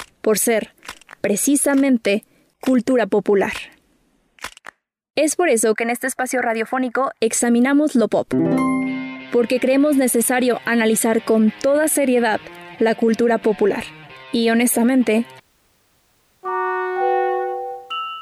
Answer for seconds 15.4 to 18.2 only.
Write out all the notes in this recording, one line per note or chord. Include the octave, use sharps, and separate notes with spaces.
F#4 A#5 D6
B4 G5
E6 F7 F#7